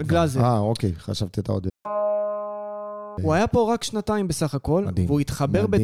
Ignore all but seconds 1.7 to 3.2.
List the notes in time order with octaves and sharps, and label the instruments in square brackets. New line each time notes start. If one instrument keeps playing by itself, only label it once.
[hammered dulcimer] G#3